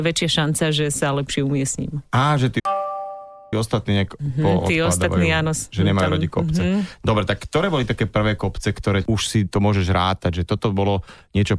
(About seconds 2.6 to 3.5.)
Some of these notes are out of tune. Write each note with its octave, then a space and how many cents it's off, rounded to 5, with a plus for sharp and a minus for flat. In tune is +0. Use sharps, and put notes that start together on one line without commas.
D5 +0 G5 +0 D6 +0